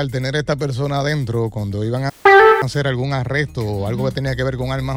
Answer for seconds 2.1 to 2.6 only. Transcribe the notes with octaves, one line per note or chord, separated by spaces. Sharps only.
G4
A4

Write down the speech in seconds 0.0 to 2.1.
al tener esta persona adentro, cuando iban a